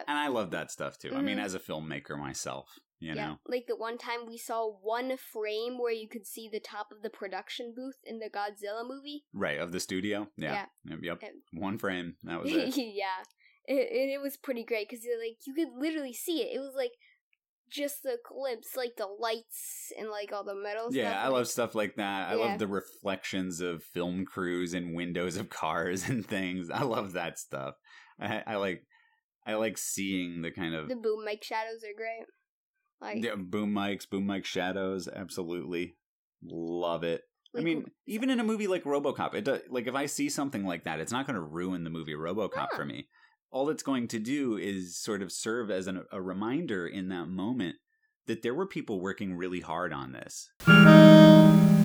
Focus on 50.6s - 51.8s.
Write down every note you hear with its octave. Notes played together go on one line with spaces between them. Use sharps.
E3 G3 G#3 F6
D#4